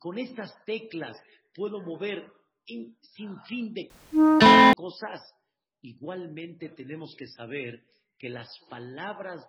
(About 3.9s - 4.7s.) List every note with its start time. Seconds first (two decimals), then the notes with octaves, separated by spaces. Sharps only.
4.13 D#4
4.42 A3 C4 B5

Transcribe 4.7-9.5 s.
cosas. Igualmente tenemos que saber que las palabras